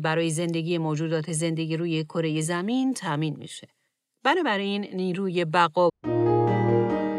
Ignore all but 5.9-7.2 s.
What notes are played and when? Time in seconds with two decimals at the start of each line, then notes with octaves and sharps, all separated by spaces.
6.04 A#2 D#4
6.26 G#4
6.47 G3
6.68 A#3
6.90 D#4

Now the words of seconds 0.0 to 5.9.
برای زندگی موجودات زندگی روی کره زمین تامین میشه. بنابراین نیروی بقا